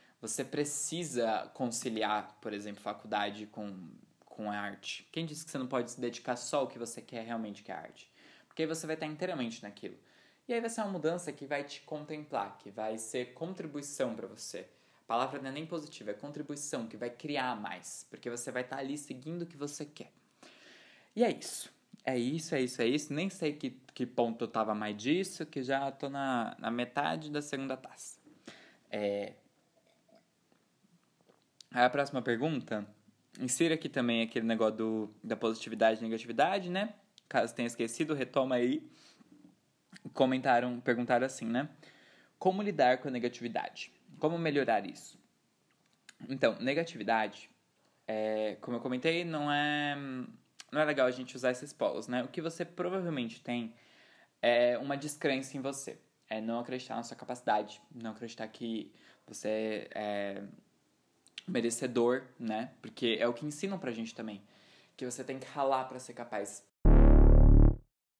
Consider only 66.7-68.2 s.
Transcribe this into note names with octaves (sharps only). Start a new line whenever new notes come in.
D1